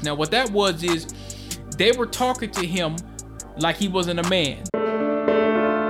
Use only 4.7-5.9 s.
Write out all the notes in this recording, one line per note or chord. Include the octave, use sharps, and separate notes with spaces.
A3
D4
A3
F4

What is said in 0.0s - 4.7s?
Now, what that was is they were talking to him like he wasn't a man.